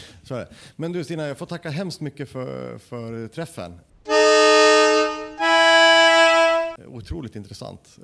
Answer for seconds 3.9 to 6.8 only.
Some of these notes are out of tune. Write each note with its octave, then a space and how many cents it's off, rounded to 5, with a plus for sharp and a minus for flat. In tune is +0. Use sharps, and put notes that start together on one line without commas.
D#4 -20 A4 -30
E4 +0 G#5 +0